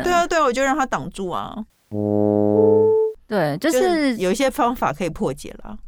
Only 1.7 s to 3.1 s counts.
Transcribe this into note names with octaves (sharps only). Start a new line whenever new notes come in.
G#2
A4